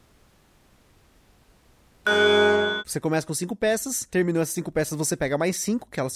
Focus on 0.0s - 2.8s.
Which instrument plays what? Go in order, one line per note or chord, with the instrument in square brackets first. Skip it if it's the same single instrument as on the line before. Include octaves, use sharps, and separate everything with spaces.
[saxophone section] F#2 G#3 [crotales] F#6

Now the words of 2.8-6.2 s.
Você começa com cinco peças, terminou essas cinco peças, você pega mais cinco, que elas